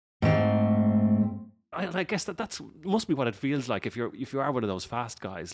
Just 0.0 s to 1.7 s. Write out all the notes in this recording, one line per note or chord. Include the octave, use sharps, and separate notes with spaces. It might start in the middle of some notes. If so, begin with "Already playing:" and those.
G#2 A3 C4